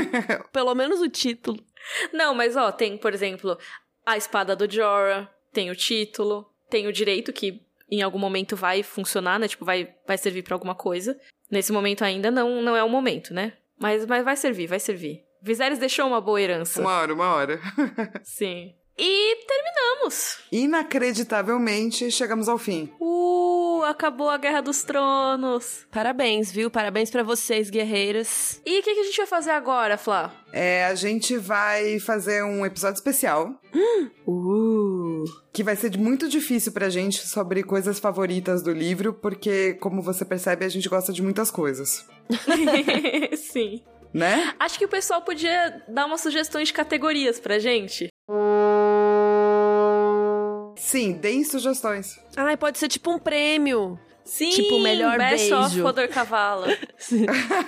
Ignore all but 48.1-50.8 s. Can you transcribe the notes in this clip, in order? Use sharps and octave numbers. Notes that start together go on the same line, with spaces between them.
G#3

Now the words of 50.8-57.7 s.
Sim, deem sugestões. Ai, pode ser tipo um prêmio. Sim, tipo melhor Best beijo. of Rodor Cavalo.